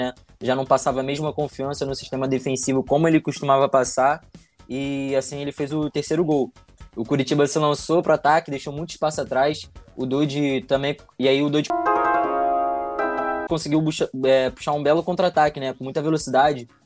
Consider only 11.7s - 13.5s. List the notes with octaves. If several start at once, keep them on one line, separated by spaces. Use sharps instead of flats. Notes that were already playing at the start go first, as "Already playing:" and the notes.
Already playing: E4 F4
G#4 C5
A#4 C#5
C5 E5
C#5 F5
G#3 C#4 F4
G#3 C4 E4 E5 G5
E5 G5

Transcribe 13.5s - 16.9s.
conseguiu puxar, é, puxar um belo contra-ataque, né? Com muita velocidade.